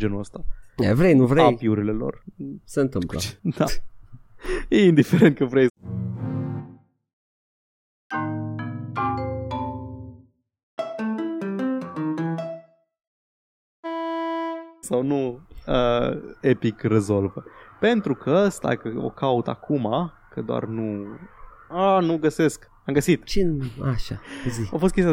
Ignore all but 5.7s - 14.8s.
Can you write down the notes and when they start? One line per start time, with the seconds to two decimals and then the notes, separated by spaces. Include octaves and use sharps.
5.81 F#1 F#2 A#2
6.15 G#1 A2 D3 F3 A#3 C4
8.11 A2 D#3 A#3 D#4 G5 G6
8.59 C3 F3 B3
8.96 E2 A2 C4 F#4 D6 F6
9.18 C5
9.51 G2 B3 C4 D5 A5 B5
10.79 E5
10.99 A3
11.18 E4
11.41 G3
11.59 C4
11.81 F2
11.96 D#3
12.18 E3
12.38 E5
13.84 E4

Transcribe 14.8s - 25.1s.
sau nu, uh, Epic rezolvă. Pentru că, stai că o caut acum, că doar nu... A, nu găsesc. Am găsit. Ce? Așa, zi. A fost chestia